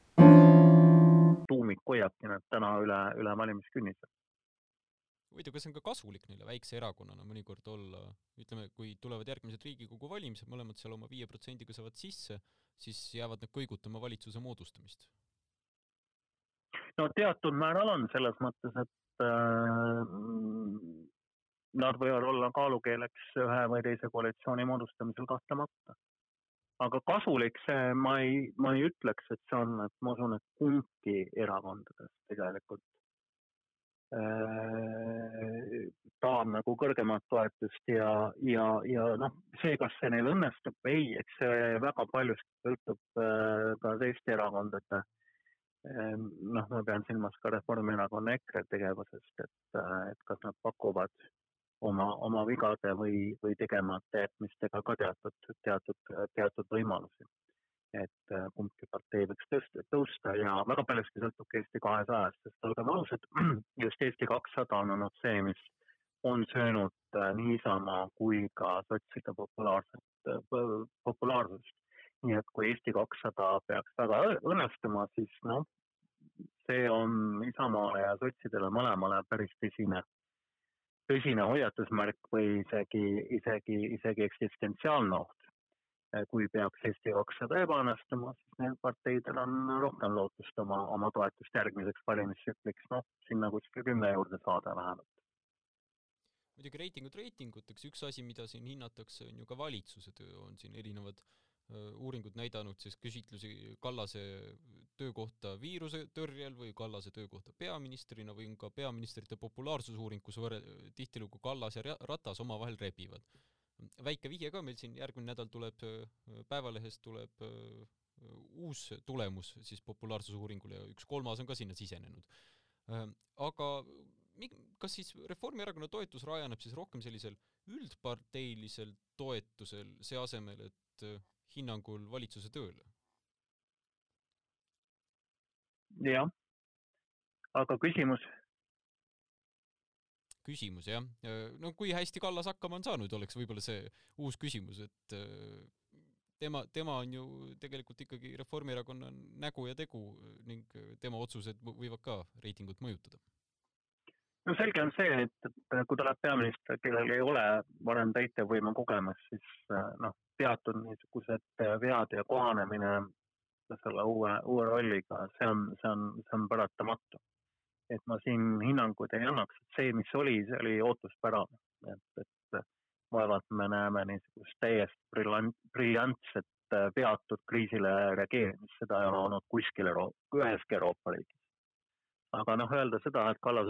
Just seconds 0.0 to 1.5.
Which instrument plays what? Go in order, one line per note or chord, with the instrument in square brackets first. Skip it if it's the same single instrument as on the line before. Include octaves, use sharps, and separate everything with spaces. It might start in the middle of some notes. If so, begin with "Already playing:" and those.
[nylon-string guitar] E3 F3 C#4 D4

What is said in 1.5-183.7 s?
tuumik hoiabki nad täna üle, üle valimiskünnise huvitav, kas see on ka kasulik neile väikse erakonnana mõnikord olla, ütleme, kui tulevad järgmised Riigikogu valimised, mõlemad seal oma viie protsendiga saavad sisse, siis jäävad nad kõigutama valitsuse moodustamist? no teatud määral on selles mõttes, et äh, nad võivad olla kaalukeeleks ühe või teise koalitsiooni moodustamisel kahtlemata. aga kasulik see, ma ei, ma ei ütleks, et see on, et ma usun, et kumbki erakondadest tegelikult Tahab nagu kõrgemat toetust ja, ja, ja noh, see, kas see neil õnnestub või ei, eks see väga paljuski sõltub äh, ka teiste erakondade ähm, noh, ma pean silmas ka Reformierakonna EKRE tegevusest, et, äh, et kas nad pakuvad oma, oma vigade või, või tegemata jätmistega ka teatud, teatud, teatud võimalusi et äh, kumbki partei võiks tõsta, tõusta ja väga paljuski sõltub Eesti kahesajast, sest olgem ausad, just Eesti kakssada on olnud see, mis on söönud äh, nii Isamaa kui ka sotside populaarset, äh, populaarsust. nii et kui Eesti kakssada peaks väga õnnestuma, siis noh, see on Isamaale ja sotsidele mõlemale päris tõsine, tõsine hoiatusmärk või isegi, isegi, isegi eksistentsiaalne oht kui peaks Eesti kakssada ebaõnnestuma, siis neil parteidel on rohkem lootust oma, oma toetust järgmiseks valimistsükliks, noh, sinna kuskil kümne juurde saada vähemalt. muidugi reitingud reitinguteks, üks asi, mida siin hinnatakse, on ju ka valitsuse töö, on siin erinevad uh, uuringud näidanud siis küsitlusi Kallase töö kohta viiruse tõrjel või Kallase töö kohta peaministrina või on ka peaministrite populaarsusuuring, kus võrre-, tihtilugu Kallas ja Ratas omavahel rebivad väike vihje ka, meil siin järgmine nädal tuleb, Päevalehest tuleb uus tulemus siis populaarsusuuringule ja üks kolmas on ka sinna sisenenud. aga kas siis Reformierakonna toetus rajaneb siis rohkem sellisel üldparteilisel toetusel, see asemel, et hinnangul valitsuse tööle? jah, aga küsimus küsimus jah. no kui hästi Kallas hakkama on saanud, oleks võib-olla see uus küsimus, et äh, tema, tema on ju tegelikult ikkagi Reformierakonna nägu ja tegu ning tema otsused võivad ka reitingut mõjutada. no selge on see, et, et kui tuleb peaminister, kellel ei ole varem täitevvõimu kogemust, siis äh, noh, teatud niisugused vead ja kohanemine selle uue, uue rolliga, see on, see on, see on paratamatu et ma siin hinnanguid ei annaks, et see, mis oli, see oli ootuspärane, et, et vaevalt me näeme niisugust täiesti brillant, briljantset peatud kriisile reageerimist, seda ei ole olnud kuskil Euro-, üheski Euroopa riigis. aga noh, öelda seda, et Kallas